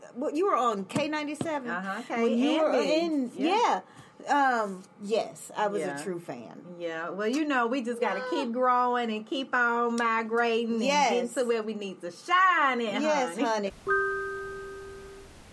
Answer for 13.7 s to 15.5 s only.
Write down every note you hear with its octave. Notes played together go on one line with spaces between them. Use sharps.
G4 D#6 G6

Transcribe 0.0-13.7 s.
Well, you were on K ninety seven. Uh-huh, When you were in, Yeah. yeah. Um, yes, I was Yeah. a true fan. Yeah, well, you know, we just got to keep growing and keep on migrating Yes. and get to where we need to shine in, Yes, honey.